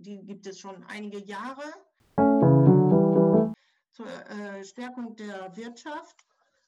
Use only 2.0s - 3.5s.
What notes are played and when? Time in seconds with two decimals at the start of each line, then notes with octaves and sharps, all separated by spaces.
2.18 A3 C#4
2.42 C#3 E3
2.66 D3 F#3
2.91 E3 G3
3.15 E3 G3
3.33 A3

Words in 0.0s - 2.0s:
Die gibt es schon einige Jahre